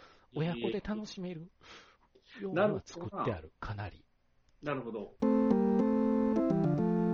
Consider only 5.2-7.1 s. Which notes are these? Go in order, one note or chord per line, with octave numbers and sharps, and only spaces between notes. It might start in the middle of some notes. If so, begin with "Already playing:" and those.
A3 C4
G3 A#3
A3 C4
C4 E4
E3 G3
D3 F3
F3 A3